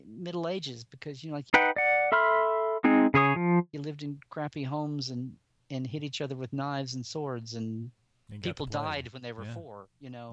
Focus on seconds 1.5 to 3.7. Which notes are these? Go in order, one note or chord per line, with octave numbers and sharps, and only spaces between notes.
D#4 B4 F#5 G5
D5 F#5
A4 E5 B5 C6 F6
G#3 C4 D#4 G#4
C#3 G#4 C#5 D#6
F3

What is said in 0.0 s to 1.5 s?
Middle Ages because you know, like